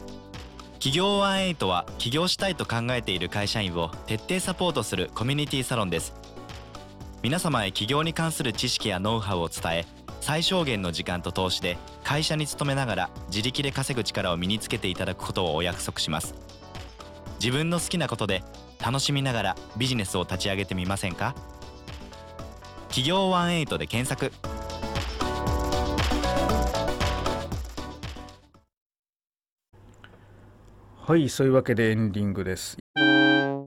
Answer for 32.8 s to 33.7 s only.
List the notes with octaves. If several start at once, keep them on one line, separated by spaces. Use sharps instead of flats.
C#3 D#4 G5